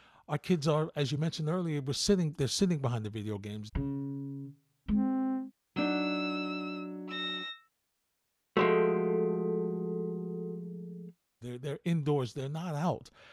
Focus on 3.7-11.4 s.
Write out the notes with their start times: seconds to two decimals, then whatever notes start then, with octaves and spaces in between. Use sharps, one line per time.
3.75 C#3
4.88 G#3 C4
5.76 F#3 D4 D#4 E6
7.08 E6 A#6
8.57 F3 G#3 A3 F#4 A4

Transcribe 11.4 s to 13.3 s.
They're they're indoors. They're not out.